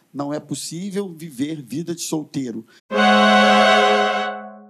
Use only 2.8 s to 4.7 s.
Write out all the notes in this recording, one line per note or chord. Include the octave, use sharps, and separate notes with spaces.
G#3 C5 C#5 E5 F#5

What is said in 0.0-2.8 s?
Não é possível viver vida de solteiro.